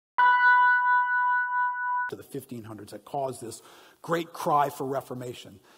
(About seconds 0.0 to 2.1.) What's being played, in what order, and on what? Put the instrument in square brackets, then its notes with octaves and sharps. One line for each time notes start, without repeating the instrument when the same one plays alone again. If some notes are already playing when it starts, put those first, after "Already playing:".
[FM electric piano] B5 F#6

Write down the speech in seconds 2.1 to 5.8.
to the 1500s that caused this great cry for reformation.